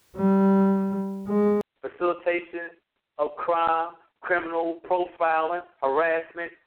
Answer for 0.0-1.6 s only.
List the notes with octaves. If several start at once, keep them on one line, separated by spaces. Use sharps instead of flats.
G3
G#3